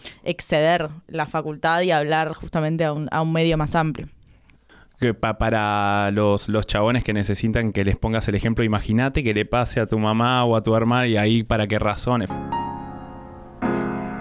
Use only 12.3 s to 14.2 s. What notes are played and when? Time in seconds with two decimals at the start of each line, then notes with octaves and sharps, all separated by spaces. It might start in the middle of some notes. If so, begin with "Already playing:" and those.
Already playing: F2 C#3 G#3 G#5
12.52 A#5
13.62 C2 C3 F3 G#3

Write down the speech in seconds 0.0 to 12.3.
exceder la facultad y hablar justamente a un, a un medio más amplio. Que pa- para los, los chabones que necesitan que les pongas el ejemplo, imagínate que le pase a tu mamá o a tu hermana y ahí para qué razón es